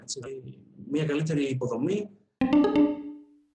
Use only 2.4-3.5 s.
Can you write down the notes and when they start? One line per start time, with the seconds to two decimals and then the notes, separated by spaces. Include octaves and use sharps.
2.41 C4
2.53 D4
2.64 G#4
2.76 D4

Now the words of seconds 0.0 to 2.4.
Έτσι. Μια καλύτερη υποδομή